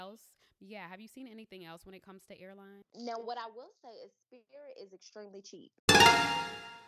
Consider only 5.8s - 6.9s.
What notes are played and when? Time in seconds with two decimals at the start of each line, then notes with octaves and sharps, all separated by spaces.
5.89 A5
5.95 G#5
6.00 A#5
6.06 F5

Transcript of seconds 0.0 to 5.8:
else? Yeah, have you seen anything else when it comes to airline? Now, what I will say is Spirit is extremely cheap.